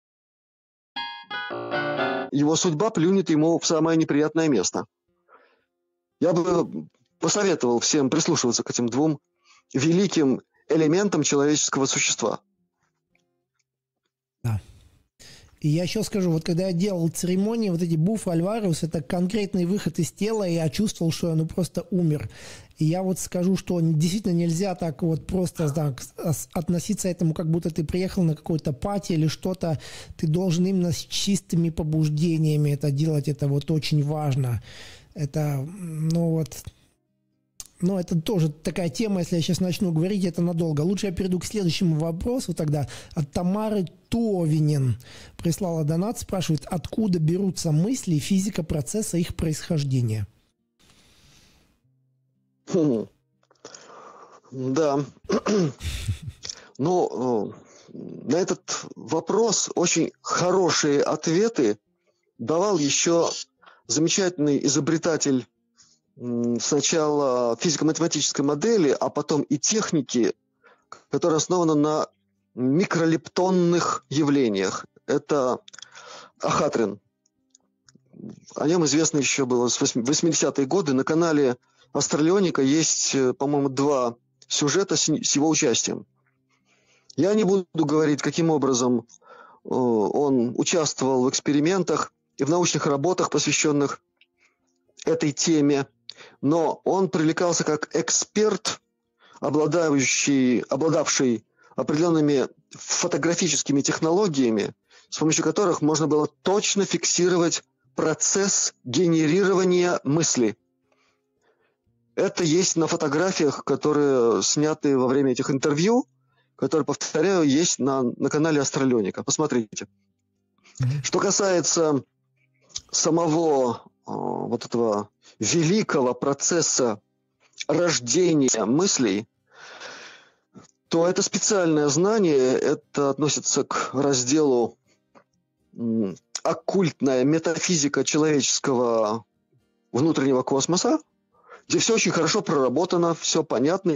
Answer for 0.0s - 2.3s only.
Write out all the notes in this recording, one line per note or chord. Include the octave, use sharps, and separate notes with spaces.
G#5 A#5 C6
G#4 B4
A#1
A#1 D3 C5 F#5
F#2 C3 B3 F5 A5 D#6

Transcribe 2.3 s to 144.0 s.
его судьба плюнет ему в самое неприятное место. Я бы посоветовал всем прислушиваться к этим двум великим элементам человеческого существа. Да. И я еще скажу, вот когда я делал церемонии, вот эти буф альварус, это конкретный выход из тела, и я чувствовал, что я ну просто умер. И я вот скажу, что действительно нельзя так вот просто так относиться к этому, как будто ты приехал на какой-то пати или что-то. Ты должен именно с чистыми побуждениями это делать. Это вот очень важно. Это, ну вот, но это тоже такая тема, если я сейчас начну говорить, это надолго. Лучше я перейду к следующему вопросу тогда. От Тамары Товинин прислала донат, спрашивает, откуда берутся мысли физика процесса их происхождения? Хм. Да. Ну, на этот вопрос очень хорошие ответы давал еще замечательный изобретатель сначала физико-математической модели, а потом и техники, которая основана на микролептонных явлениях. Это Ахатрин. О нем известно еще было с 80-е годы. На канале Астралионика есть, э, по-моему, два сюжета с его участием. Я не буду говорить, каким образом э, он участвовал в экспериментах и в научных работах, посвященных этой теме– но он привлекался как эксперт, обладающий, обладавший определенными фотографическими технологиями, с помощью которых можно было точно фиксировать процесс генерирования мысли. Это есть на фотографиях, которые сняты во время этих интервью, которые, повторяю, есть на, на канале Астралионика. Посмотрите. Что касается самого вот этого великого процесса рождения мыслей, то это специальное знание, это относится к разделу оккультная метафизика человеческого внутреннего космоса, где все очень хорошо проработано, все понятно,